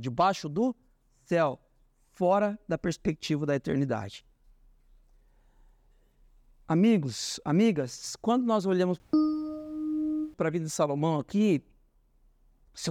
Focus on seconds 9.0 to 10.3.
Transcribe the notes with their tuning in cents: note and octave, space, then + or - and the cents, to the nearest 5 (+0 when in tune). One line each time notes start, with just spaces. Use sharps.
D#4 -20